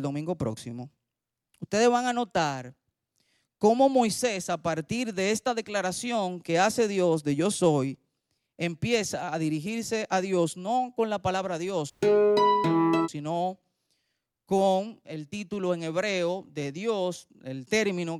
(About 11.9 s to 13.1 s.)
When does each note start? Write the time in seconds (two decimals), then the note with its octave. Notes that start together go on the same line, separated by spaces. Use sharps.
12.02 G#3
12.37 B5
12.64 E3
12.93 E5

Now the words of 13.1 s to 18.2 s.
sino con el título en hebreo de Dios, el término